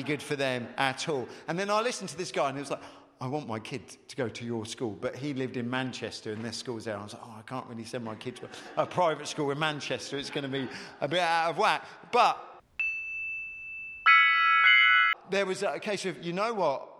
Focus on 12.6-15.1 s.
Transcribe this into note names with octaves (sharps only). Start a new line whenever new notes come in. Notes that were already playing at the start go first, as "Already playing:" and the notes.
E7
E6 F6 G#6 B6 C#7 D#7
F#6 C7 F#7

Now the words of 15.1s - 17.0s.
there was a case of, you know what,